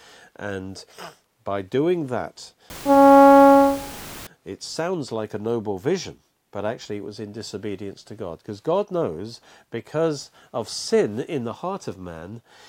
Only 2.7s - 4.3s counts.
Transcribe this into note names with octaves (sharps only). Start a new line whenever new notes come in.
C#4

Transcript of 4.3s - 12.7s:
it sounds like a noble vision, but actually it was in disobedience to God. Because God knows, because of sin in the heart of man,